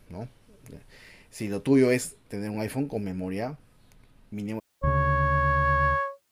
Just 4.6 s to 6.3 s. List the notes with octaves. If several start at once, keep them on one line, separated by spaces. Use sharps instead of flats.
D2 C#3 C#5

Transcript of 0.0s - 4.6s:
¿no? Si lo tuyo es tener un iPhone con memoria mínimo